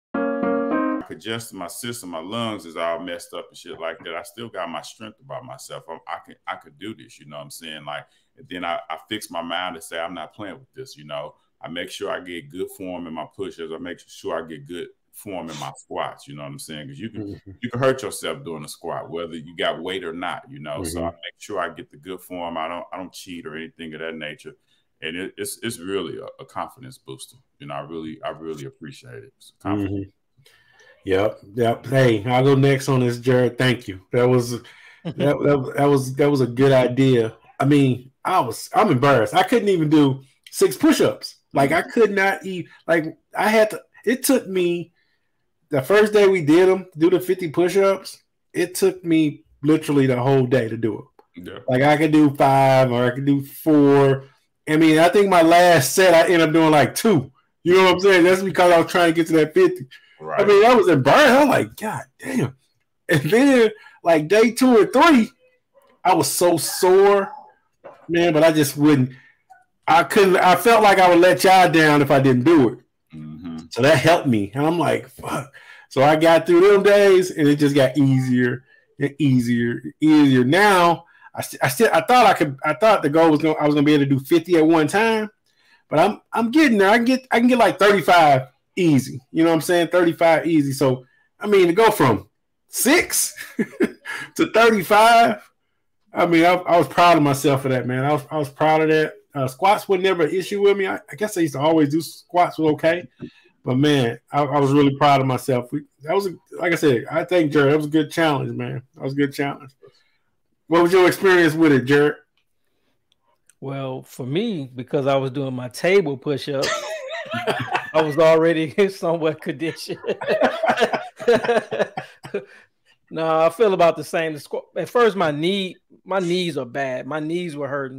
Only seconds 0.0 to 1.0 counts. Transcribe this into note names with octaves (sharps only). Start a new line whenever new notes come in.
A#3 C#4
A#3 C#4
C4 D#4